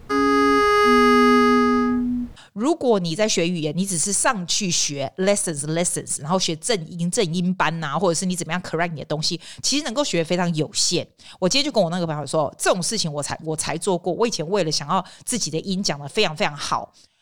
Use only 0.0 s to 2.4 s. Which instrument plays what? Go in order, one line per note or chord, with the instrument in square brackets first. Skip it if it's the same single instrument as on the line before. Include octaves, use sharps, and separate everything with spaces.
[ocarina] C#4 [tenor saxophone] G#4
[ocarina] B3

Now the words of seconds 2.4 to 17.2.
如果你在学语言，你只是上去学 lessons lessons，然后学正音正音班呐、啊，或者是你怎么样 correct 你的东西，其实能够学非常有限。我今天就跟我那个朋友说，这种事情我才我才做过。我以前为了想要自己的音讲得非常非常好